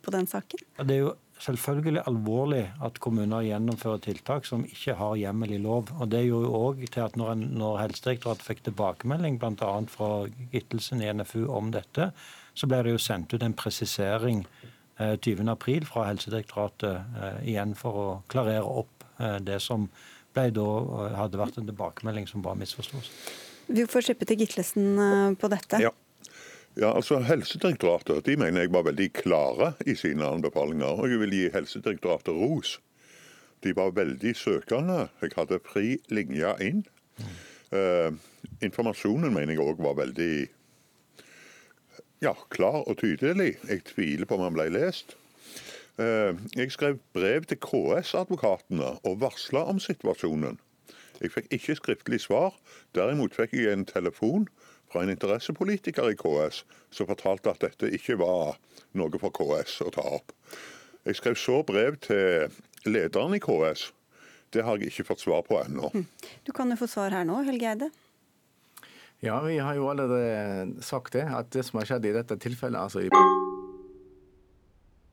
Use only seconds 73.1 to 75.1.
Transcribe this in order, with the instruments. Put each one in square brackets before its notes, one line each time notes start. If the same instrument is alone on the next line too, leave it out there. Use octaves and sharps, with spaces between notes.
[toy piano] D4 F#4 G4 D6